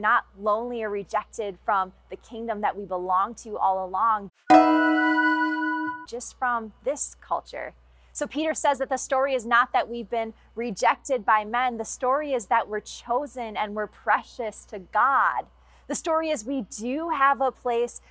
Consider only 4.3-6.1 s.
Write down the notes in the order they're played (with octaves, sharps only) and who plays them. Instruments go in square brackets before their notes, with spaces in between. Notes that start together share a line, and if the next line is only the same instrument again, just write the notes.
[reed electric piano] D#4 [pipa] B4 E5 [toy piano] F#5 [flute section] B5 F#6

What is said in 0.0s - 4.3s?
not lonely or rejected from the kingdom that we belong to all along,